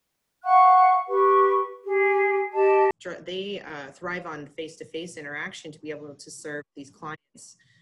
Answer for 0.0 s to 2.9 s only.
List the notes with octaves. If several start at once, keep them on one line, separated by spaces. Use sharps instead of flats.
F5 F#5 C#6 F#6
G4 B4 C#6
G4 G#4
G4 D#5 A5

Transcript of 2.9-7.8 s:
they uh, thrive on face-to-face interaction to be able to serve these clients,